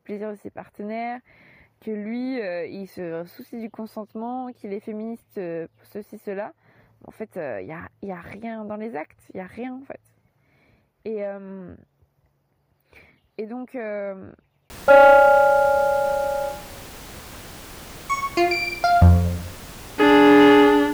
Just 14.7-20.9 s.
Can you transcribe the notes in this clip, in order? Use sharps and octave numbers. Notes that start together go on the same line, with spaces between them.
C#5 D5 G#5 F6
C#6
F4
D7
F5
F2
D4 G#4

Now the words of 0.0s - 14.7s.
plaisir de ses partenaires, que lui, euh, il se soucie du consentement, qu'il est féministe, ceci, cela. En fait, il n'y a, a rien dans les actes, il n'y a rien en fait. Et, et donc,